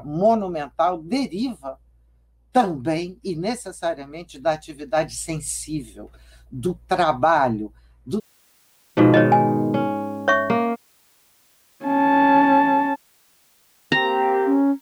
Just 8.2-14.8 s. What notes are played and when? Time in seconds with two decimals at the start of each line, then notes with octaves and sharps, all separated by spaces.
8.97 G#2 B2 F3
9.14 D#3 C#5 D#5
9.32 G#5
9.74 C#4
10.28 C#5 E5 C#6
10.50 A#3
11.85 C#4 A5
13.92 A#3 C4 G4 A#5
14.46 C#4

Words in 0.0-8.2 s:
monumental deriva também e necessariamente da atividade sensível, do trabalho, do